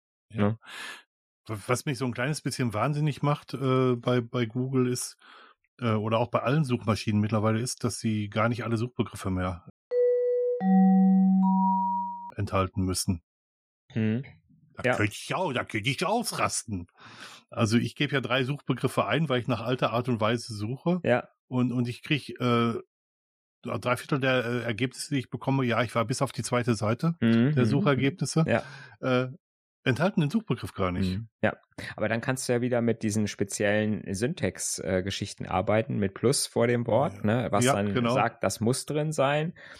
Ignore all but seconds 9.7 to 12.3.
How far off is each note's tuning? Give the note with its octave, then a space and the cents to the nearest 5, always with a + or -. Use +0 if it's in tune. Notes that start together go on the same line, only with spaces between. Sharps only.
B4 -10
F#3 +45
A#5 +40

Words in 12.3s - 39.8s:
enthalten müssen. Hm. Da Ja. könnte ich auch, da könnte ich ausrasten. Also ich gebe ja drei Suchbegriffe ein, weil ich nach alter Art und Weise suche Ja, und, und ich kriege äh, drei Viertel der äh, Ergebnisse, die ich bekomme, ja, ich war bis auf die zweite Seite Mhm, der mhm. Suchergebnisse, Ja. äh, enthalten den Suchbegriff gar nicht. Mhm. Ja, aber dann kannst du ja wieder mit diesen speziellen Syntax-Geschichten arbeiten, mit Plus vor dem Wort, ne, was Ja, dann genau. sagt, das muss drin sein,